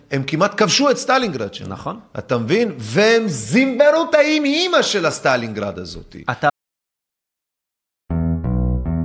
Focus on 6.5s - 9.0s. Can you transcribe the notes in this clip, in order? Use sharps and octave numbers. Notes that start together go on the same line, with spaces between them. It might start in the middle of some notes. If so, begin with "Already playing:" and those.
E2
B1
E2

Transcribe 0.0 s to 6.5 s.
הם כמעט כבשו את סטלינגרד שם. נכון. אתה מבין? והם זימברו את האימא של הסטלינגרד הזאת. אתה